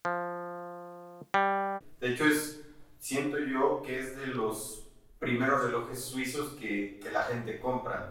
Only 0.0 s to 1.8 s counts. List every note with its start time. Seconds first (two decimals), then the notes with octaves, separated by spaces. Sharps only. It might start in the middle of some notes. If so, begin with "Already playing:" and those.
0.05 F3
1.34 G3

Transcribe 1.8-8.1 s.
De hecho, es, siento yo que es de los primeros relojes suizos que, que la gente compra.